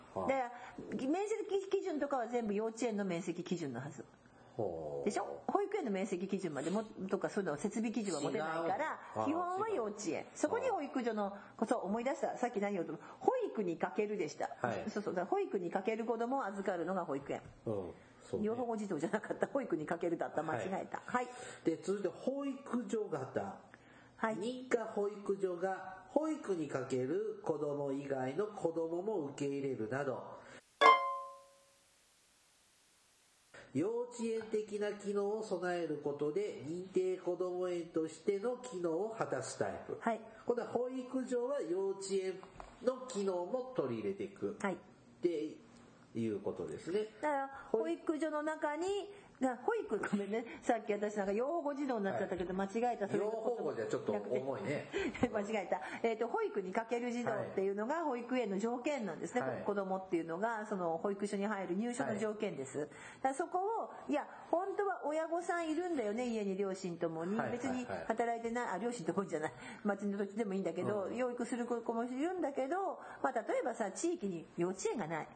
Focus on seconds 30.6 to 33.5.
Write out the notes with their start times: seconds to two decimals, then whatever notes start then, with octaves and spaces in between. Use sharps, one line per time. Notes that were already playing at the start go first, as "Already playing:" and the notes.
30.81 C#5 F5 C6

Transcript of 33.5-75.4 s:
幼稚園的な機能を備えることで認定こども園としての機能を果たすタイプ、はい。今度は保育所は幼稚園の機能も取り入れていくはいっていうことですねだから保育所の中にだ保育ごめんね。さっき私なんか養護児童になっちゃったけど間違えた。それ養護護じゃちょっと重いね。間違えた、えー、と保育にかける児童っていうのが保育園の条件なんですね、はい。子供っていうのがその保育所に入る入所の条件です、だからそこをいや本当は親御さんいるんだよね家に両親ともに、はい別にはい。はい働いてないあ両親ともにじゃない。町の土地でもいいんだけど、養育する子もいるんだけど、まあ、例えばさ地域に幼稚園がない。